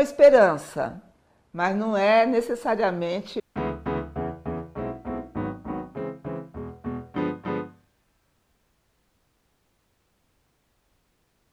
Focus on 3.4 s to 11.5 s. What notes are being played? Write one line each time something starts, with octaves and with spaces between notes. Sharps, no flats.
D2 C#3 E3 G#3 B3
D2 C#3 E3 G#3 B3
E2 C#3 E3
E2 C#3 E3
B1 B2 G#3 C4 E4
B1 B2 G#3 C4 E4
G#1 G#2 D#3 F#3 B3
G#1 G#2 D#3 F#3 B3
C#3 E3 G#3 C4
C#3 E3 G#3 C4
E2 B2 G#3
E2 B2 G#3
G2 D3 F3 G#3 B3
G2 D3 F3 G#3 B3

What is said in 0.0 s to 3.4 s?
esperança, mas não é necessariamente